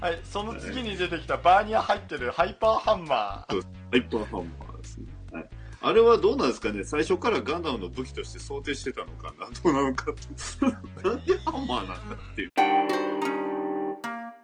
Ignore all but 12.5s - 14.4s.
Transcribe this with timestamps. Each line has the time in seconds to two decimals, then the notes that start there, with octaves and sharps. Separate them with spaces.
12.57 D#3 G3 D4 F#5 G5
12.89 F#4 C5
13.22 C#4 D#4
14.04 A#3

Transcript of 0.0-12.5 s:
はい。その次に出てきたバーニア入ってるハイパーハンマー。ハイパーハンマーですね。はい。あれはどうなんですかね？最初からガンダムの武器として想定してたのかな？どうなのかって。なんでハンマーなんだっていう。